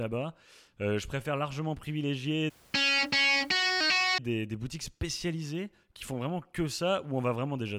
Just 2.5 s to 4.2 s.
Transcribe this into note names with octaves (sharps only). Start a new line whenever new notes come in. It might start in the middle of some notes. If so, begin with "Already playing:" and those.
C#4
C#4
F#4
D#4
F#4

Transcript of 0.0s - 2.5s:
là-bas. Euh, je préfère largement privilégier